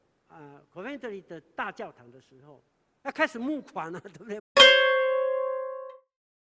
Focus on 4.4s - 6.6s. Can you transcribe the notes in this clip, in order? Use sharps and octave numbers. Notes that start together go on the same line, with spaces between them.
C5 C#5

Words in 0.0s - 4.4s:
啊，Coventry 的大教堂的时候，要开始募款了，对不对？